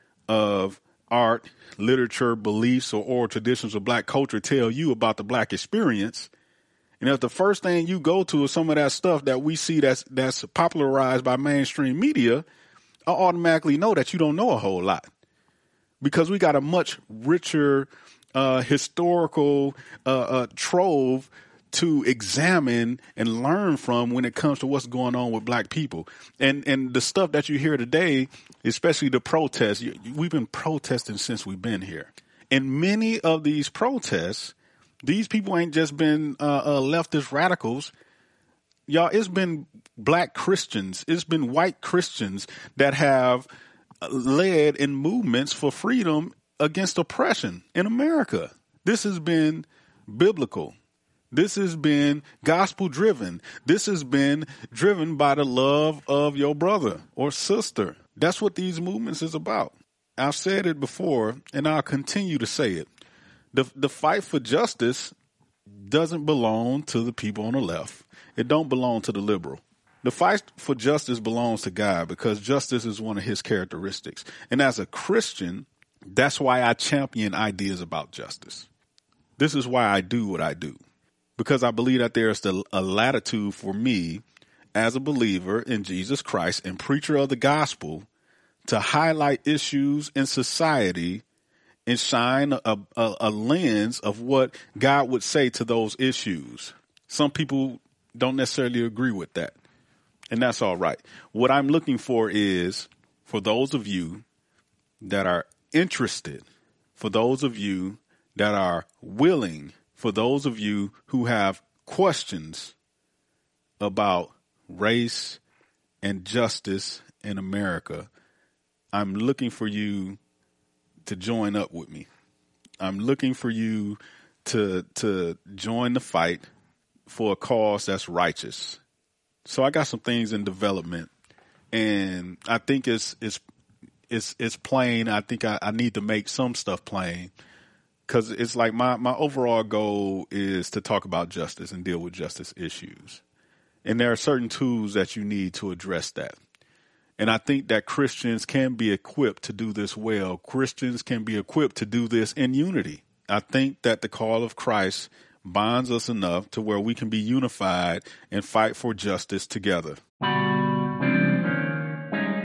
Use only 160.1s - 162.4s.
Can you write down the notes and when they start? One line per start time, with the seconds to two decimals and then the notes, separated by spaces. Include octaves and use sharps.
160.21 D2 B2 G3 F#4 B5
161.00 C#3 F3 G3 G#3 C4 D4
161.43 D#3 A#3 C#4
162.12 G3 G#3 C#4 D#4 G#4